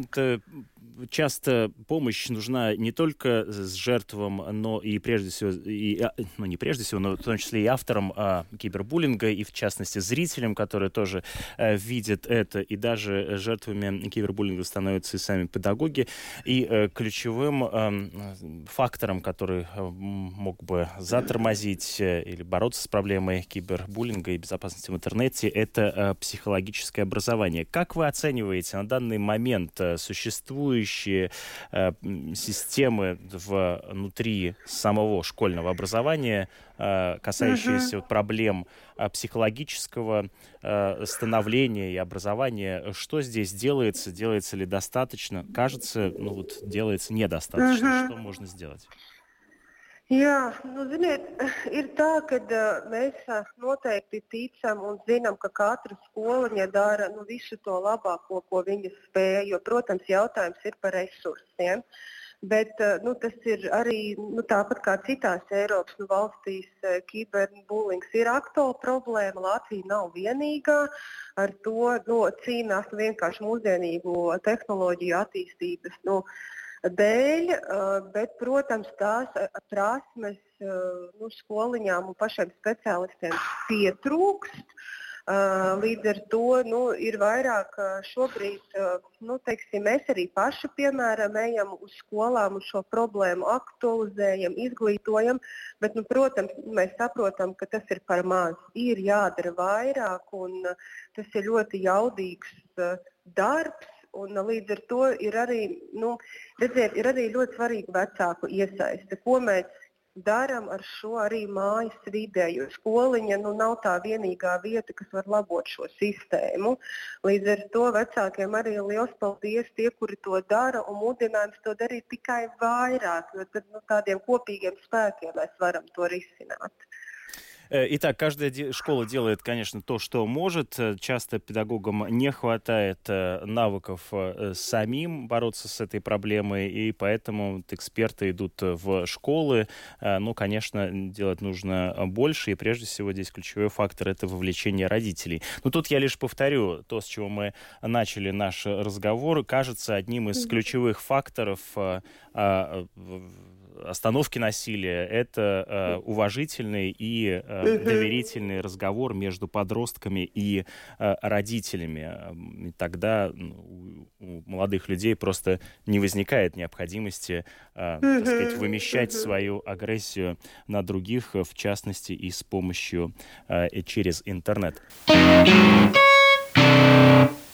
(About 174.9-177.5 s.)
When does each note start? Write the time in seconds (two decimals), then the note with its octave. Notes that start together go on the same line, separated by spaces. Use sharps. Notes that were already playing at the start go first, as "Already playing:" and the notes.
175.09 F2 D#4
175.47 G#2 F#3
175.95 C#5
176.57 C3 D4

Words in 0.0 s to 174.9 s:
Часто помощь нужна не только с жертвам, но и прежде всего, и, ну не прежде всего, но в том числе и авторам а, кибербуллинга, и в частности зрителям, которые тоже а, видят это, и даже жертвами кибербуллинга становятся и сами педагоги. И а, ключевым а, фактором, который мог бы затормозить или бороться с проблемой кибербуллинга и безопасности в интернете, это психологическое образование. Как вы оцениваете на данный момент существующие э, системы внутри самого школьного образования, э, касающиеся uh-huh. проблем э, психологического э, становления и образования? Что здесь делается? Делается ли достаточно? Кажется, ну вот делается недостаточно. Uh-huh. Что можно сделать? Jā, nu, ziniet, ir tā, ka uh, mēs uh, noteikti ticam un zinām, ka katra skoliņa dara nu, visu to labāko, ko viņa spēja. Jo, protams, jautājums ir par resursiem. Bet uh, nu, tas ir arī nu, tāpat kā citās Eiropas nu, valstīs, kiberbulings ir aktuāla problēma. Latvija nav vienīgā. Ar to nu, cīnās vienkārši mūsdienīgu tehnoloģiju attīstības. Nu, uh, dēļ, bet, protams, tās prasmes nu, skoliņām un pašiem speciālistiem pietrūkst. Līdz ar to nu, ir vairāk šobrīd, nu, teiksim, mēs arī paši, piemēram, ejam uz skolām un šo problēmu aktualizējam, izglītojam, bet, nu, protams, mēs saprotam, ka tas ir par maz. Ir jādara vairāk un tas ir ļoti jaudīgs darbs Un, līdz ar to ir arī, nu, redziet, ir arī ļoti svarīga vecāku iesaiste. Ko mēs darām ar šo arī mājas vidē, jo skoliņa nu, nav tā vienīgā vieta, kas var labot šo sistēmu. Līdz ar to vecākiem arī liels paldies tie, kuri to dara, un mudinājums to darīt tikai vairāk, jo tad nu, tādiem kopīgiem spēkiem mēs varam to risināt. Э, итак, каждая школа делает, конечно, то, что может. Э, часто педагогам не хватает э, навыков самим бороться с этой проблемой, и поэтому эксперты идут в школы. Ну, конечно, делать нужно больше, и прежде всего здесь ключевой фактор– это вовлечение родителей. Но тут я лишь повторю то, с чего мы начали наш разговор. Кажется, одним из ключевых факторов остановки насилия, это э, уважительный и э, доверительный разговор между подростками и э, родителями. И тогда ну, у молодых людей просто не возникает необходимости, э, так сказать, вымещать свою агрессию на других, в частности и с помощью э, через интернет.